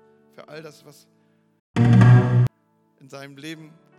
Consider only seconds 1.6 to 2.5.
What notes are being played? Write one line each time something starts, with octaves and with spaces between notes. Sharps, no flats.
A#2
D3
F#3
B2